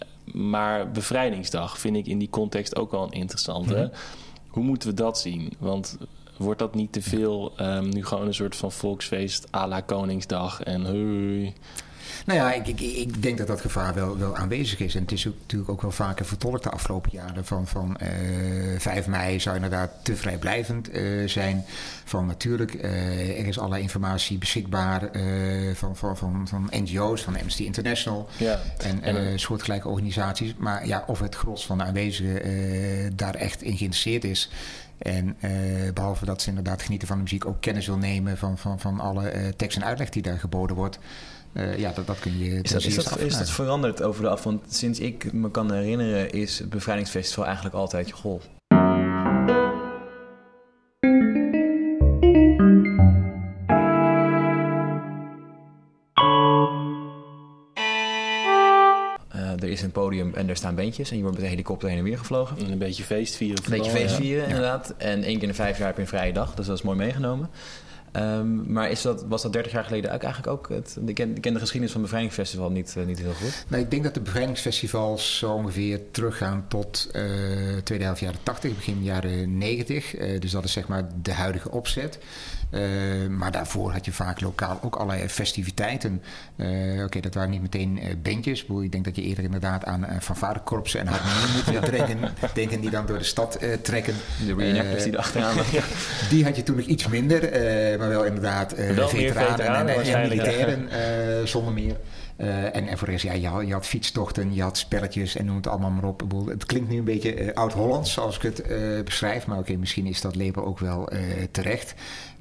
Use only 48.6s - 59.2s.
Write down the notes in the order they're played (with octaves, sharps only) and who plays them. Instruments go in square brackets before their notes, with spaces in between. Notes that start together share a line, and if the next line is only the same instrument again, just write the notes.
[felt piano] F#2
C2
B3
[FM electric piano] C4
A3
D4
D#4
C#2
F4
D#4
G3
C7
F#2
[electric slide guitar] D3 G3 A#3 [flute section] E4 [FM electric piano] E5 G#5
[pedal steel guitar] D3 C#5 B5 C#6
[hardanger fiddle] A3 B5
[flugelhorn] G4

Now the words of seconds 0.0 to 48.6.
maar bevrijdingsdag vind ik in die context ook wel een interessante. Mm Hoe moeten we dat zien? Want wordt dat niet te veel um, nu gewoon een soort van volksfeest à la Koningsdag en hey. Nou ja, ik, ik, ik, denk dat dat gevaar wel, wel aanwezig is. En het is ook, natuurlijk ook wel vaker vertolkt de afgelopen jaren. Van, van uh, eh, 5 mei zou inderdaad te vrijblijvend uh, zijn. Van natuurlijk, uh, er is allerlei informatie beschikbaar van, van, van, van NGO's, van Amnesty International. Ja. En, en soortgelijke organisaties. Maar ja, of het gros van de aanwezigen daar echt in geïnteresseerd is. En uh, behalve dat ze inderdaad genieten van de muziek, ook kennis wil nemen van, van, van alle uh, tekst en uitleg die daar geboden wordt. Uh, ja, dat, dat kun je. Is dat, is, dat, is dat veranderd over de af? Want sinds ik me kan herinneren, is het bevrijdingsfestival eigenlijk altijd: goh,